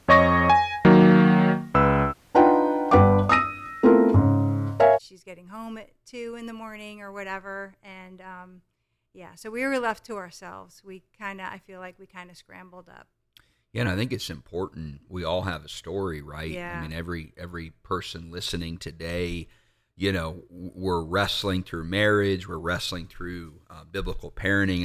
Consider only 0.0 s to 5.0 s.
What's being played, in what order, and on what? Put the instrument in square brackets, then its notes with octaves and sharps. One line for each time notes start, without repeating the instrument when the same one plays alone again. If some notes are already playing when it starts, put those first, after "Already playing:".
[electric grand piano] F2 C#5 D#5 C#6 A#6
G#5
D#3 F#3 A#3
C#2 B4 E6
[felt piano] D4 D#4 F4 B4 F#5 G5
G1 G2 B4 F#5 G5 D6
D#6 E6 A#6 D#7
A3 B3 C4 E4 F4 A#4
G#2 C#3
A#4 C#5 E5 F5 G#5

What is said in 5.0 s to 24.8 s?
She's getting home at two in the morning or whatever, and um, yeah, so we were left to ourselves. We kind of, I feel like we kind of scrambled up. Yeah, and I think it's important. We all have a story, right? Yeah. I mean, every every person listening today, you know, we're wrestling through marriage, we're wrestling through uh, biblical parenting.